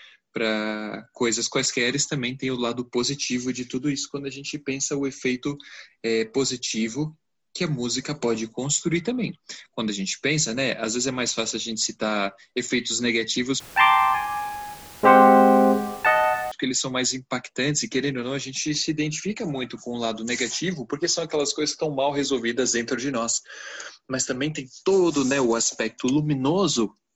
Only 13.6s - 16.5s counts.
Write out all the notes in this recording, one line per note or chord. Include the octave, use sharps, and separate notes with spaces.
G5 A5 A#5 C6 D6
G#5
G#3 C4 G4 C5 F#5
D#5 F#5 A5